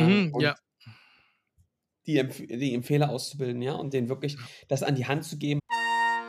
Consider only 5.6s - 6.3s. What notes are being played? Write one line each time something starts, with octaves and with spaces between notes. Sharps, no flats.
A#3 F4 A#5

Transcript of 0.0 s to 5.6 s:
Mhm, ja. die, die Empfehler auszubilden, ja, und denen wirklich das an die Hand zu geben,